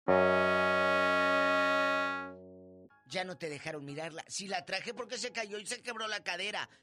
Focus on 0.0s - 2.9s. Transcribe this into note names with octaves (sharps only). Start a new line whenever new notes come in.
F#2 C#4 D#5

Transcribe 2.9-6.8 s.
ya no te dejaron mirarla. Si la traje porque se cayó y se quebró la cadera.